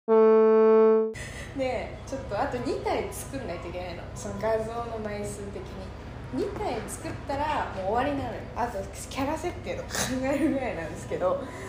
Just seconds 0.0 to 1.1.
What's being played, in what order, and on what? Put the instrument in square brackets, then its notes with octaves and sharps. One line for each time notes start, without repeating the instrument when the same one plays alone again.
[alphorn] A3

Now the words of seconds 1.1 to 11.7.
でちょっとあと2体作んないといけないの。その画像の枚数的に。2体作ったらもう終わりなのよ。あとキャラ設定とか考えるぐらいなんですけど